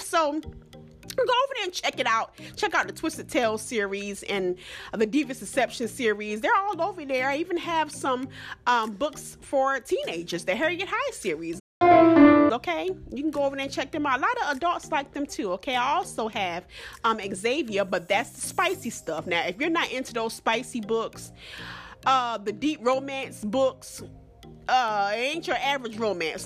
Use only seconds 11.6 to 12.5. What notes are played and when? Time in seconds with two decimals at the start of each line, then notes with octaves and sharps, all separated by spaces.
11.81 F4
11.91 E4
12.16 D4